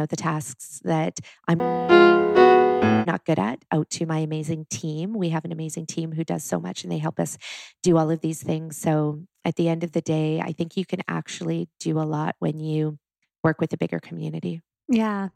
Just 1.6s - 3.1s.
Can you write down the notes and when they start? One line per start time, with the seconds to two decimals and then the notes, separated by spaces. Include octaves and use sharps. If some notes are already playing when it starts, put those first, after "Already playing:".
Already playing: F3 B3
1.89 G#3 F4
2.36 B3 F#4
2.82 A2